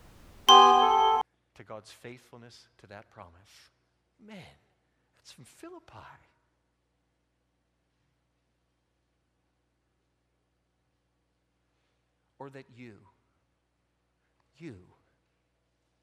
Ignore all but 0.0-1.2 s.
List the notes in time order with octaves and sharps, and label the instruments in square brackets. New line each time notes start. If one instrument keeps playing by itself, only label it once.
[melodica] B3 G4 G#5 [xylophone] C6
[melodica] A4